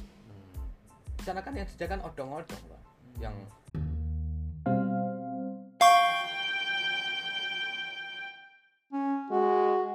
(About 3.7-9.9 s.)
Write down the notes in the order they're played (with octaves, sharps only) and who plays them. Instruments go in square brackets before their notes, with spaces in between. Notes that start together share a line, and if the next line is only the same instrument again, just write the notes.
[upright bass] D#2
[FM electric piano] B2 G3 C4 C5 F5
[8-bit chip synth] F5 C#6 [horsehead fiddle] G5
[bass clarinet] C#4
[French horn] G#3 [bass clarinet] F#4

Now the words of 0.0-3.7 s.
hmm, Di sana kan yang disediakan odong-odong pak, yang